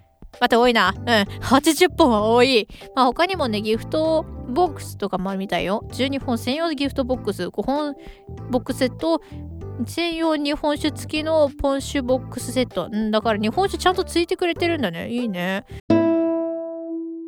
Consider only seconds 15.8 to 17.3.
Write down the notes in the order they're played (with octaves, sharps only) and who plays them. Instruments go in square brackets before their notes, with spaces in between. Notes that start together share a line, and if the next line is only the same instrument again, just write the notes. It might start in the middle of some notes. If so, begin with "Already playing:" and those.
[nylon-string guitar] E4